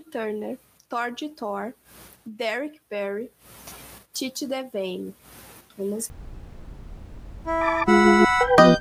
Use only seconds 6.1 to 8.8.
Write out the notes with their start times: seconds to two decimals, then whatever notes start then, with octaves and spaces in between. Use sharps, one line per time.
7.46 E4
7.61 A5 D6
7.88 G#3 F4 F#5 B5 E6
8.41 B4 G5
8.58 F3 B3 G4 B4 D#5 G6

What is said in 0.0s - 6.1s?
Turner, Thor de Thor, Derek Barry, Titi Devane. Vamos